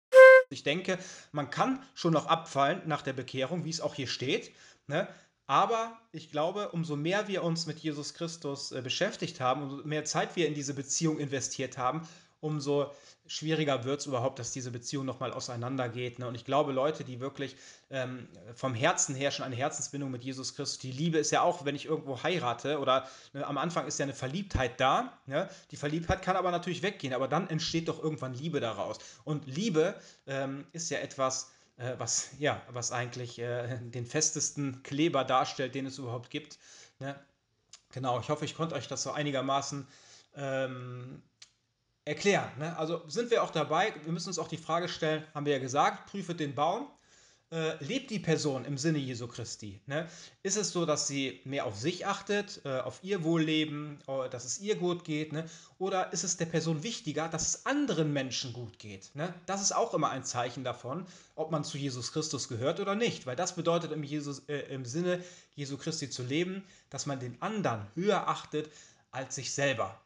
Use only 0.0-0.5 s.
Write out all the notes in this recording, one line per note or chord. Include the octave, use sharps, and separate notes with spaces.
C5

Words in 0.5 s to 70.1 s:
Ich denke, man kann schon noch abfallen nach der Bekehrung, wie es auch hier steht. Ne? Aber ich glaube, umso mehr wir uns mit Jesus Christus äh, beschäftigt haben, umso mehr Zeit wir in diese Beziehung investiert haben, umso schwieriger wird es überhaupt, dass diese Beziehung nochmal auseinandergeht. Ne? Und ich glaube, Leute, die wirklich ähm, vom Herzen her schon eine Herzensbindung mit Jesus Christus, die Liebe ist ja auch, wenn ich irgendwo heirate oder ne, am Anfang ist ja eine Verliebtheit da. Ne? Die Verliebtheit kann aber natürlich weggehen, aber dann entsteht doch irgendwann Liebe daraus. Und Liebe ähm, ist ja etwas, äh, was, ja, was eigentlich äh, den festesten Kleber darstellt, den es überhaupt gibt. Ne? Genau, ich hoffe, ich konnte euch das so einigermaßen ähm, erklären. Ne? Also sind wir auch dabei, wir müssen uns auch die Frage stellen, haben wir ja gesagt, prüfe den Baum. Äh, lebt die Person im Sinne Jesu Christi? Ne? Ist es so, dass sie mehr auf sich achtet, äh, auf ihr Wohlleben, äh, dass es ihr gut geht? Ne? Oder ist es der Person wichtiger, dass es anderen Menschen gut geht? Ne? Das ist auch immer ein Zeichen davon, ob man zu Jesus Christus gehört oder nicht. Weil das bedeutet im, Jesus, äh, im Sinne Jesu Christi zu leben, dass man den anderen höher achtet als sich selber.